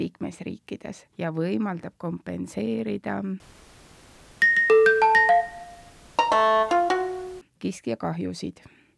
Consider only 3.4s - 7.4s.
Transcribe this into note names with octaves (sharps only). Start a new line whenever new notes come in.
A#6
A#6
A4
G6
A5
A#6
F5
A#5
A3
F4
F#4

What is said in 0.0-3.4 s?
liikmesriikides ja võimaldab kompenseerida